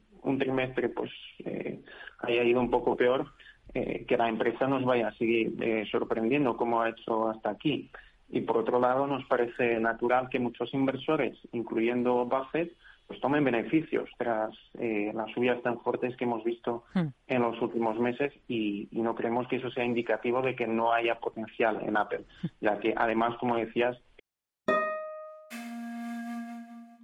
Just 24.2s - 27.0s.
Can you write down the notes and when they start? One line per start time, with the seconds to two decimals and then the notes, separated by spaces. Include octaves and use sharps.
24.68 D#5
25.51 A#3